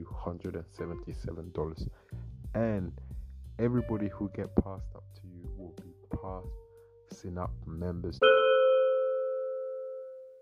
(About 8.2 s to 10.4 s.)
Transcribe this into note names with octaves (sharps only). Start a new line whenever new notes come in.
A4 C5 E6 F#6 D#7 G7